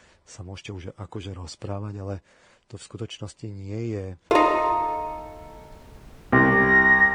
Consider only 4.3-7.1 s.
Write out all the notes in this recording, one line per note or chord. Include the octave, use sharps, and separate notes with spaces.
D#4 F4 A4
C2 A#6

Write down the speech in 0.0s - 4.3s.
sa môžete už akože rozprávať, ale to v skutočnosti nie je